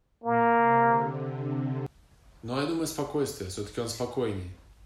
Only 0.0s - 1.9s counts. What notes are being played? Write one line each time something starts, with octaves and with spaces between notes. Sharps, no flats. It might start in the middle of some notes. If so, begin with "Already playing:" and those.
A#2 A#3
C3
D3